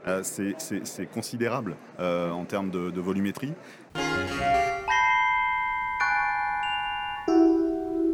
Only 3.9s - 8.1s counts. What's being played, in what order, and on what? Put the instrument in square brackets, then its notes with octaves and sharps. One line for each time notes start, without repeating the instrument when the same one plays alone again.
[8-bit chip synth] D#3 C#4 [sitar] F4 G#4
[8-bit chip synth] F#2
[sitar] C#3 [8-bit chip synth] C#4 G#4
[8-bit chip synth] B1 [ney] F5
[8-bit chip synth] G4
[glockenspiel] A5 B5 G6 A#6 C7 G7
G#5 C#6 F#6 G6 A6 D7
F7
[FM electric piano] E4 F#4 G4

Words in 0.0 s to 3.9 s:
C'est considérable en termes de, volumétrie.